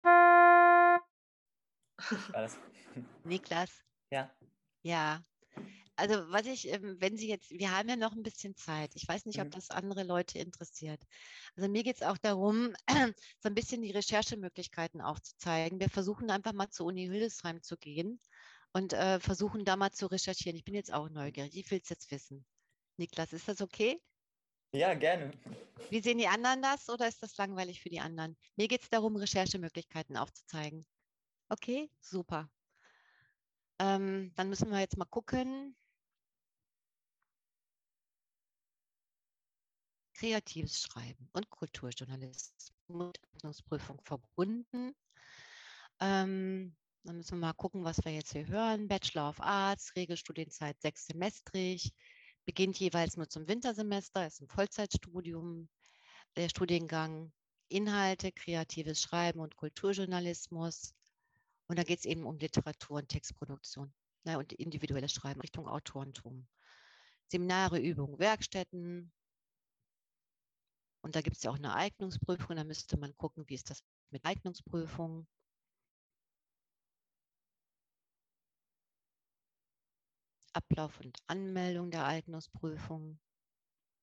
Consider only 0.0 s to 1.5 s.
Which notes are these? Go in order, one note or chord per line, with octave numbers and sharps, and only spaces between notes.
F4